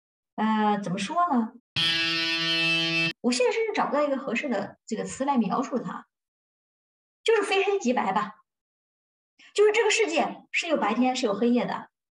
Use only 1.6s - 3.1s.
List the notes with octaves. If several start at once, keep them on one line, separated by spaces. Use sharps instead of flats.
E3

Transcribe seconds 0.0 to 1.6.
呃，怎么说呢？